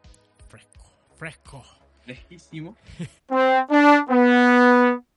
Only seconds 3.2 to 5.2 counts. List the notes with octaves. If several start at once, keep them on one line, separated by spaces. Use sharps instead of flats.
C4
D4
B3